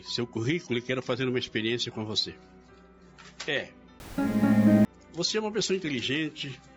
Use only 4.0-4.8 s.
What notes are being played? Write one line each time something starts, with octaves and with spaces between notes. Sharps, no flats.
A2 G#3 C4 C#4
C#4
D#4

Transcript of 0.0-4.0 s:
seu currículo e quero fazer uma experiência com você. É,